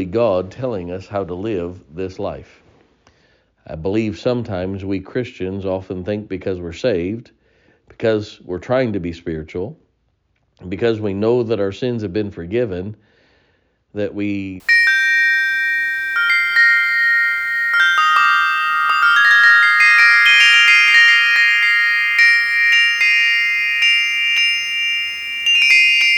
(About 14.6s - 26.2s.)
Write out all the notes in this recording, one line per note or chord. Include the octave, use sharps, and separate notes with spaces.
A#6 D7
G6
F6
C7
A#6
F6
G6
D#6
D6
D#6
F6
G#6
A#6
G#6
A#6
C7
C7 D#7
A#6 D7
D#7 G7
D7 F7
D7 F7
C7 D#7
C7
A#6
C7
A#6
C7
A#6 D7
D7 F7
C7 D#7
D7 F7
D7 F7
F7
D#7
D7
C7 D#7
D7 F7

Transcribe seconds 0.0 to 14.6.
God telling us how to live this life. I believe sometimes we Christians often think because we're saved, because we're trying to be spiritual, because we know that our sins have been forgiven, that we